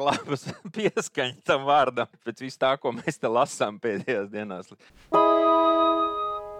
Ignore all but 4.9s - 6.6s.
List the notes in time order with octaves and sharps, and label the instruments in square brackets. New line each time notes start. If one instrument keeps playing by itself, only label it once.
[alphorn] E4 [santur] G#4 D#5 B5 [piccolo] D#6